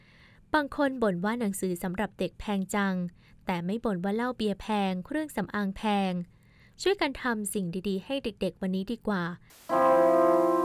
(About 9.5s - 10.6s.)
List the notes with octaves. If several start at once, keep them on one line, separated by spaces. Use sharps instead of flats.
F3 C4 E4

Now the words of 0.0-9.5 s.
บางคนบ่นว่าหนังสือสำหรับเด็กแพงจังแต่ไม่บ่นว่าเหล้าเบียร์แพง เครื่องสำอางแพงช่วยกันทำสิ่งดีๆ ให้เด็กๆ วันนี้ดีกว่า